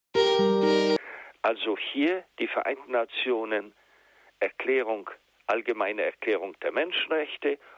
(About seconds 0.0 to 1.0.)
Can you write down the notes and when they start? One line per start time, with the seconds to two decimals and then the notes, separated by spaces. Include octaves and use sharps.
0.15 G4 A#4
0.39 G3
0.63 D#4 A#4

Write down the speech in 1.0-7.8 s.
Also hier die Vereinten Nationen Erklärung, allgemeine Erklärung der Menschenrechte